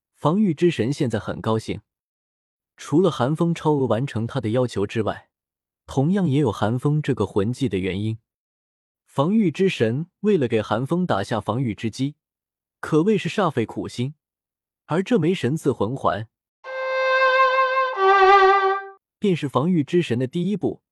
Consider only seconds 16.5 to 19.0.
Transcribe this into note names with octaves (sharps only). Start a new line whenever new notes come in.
C5
G4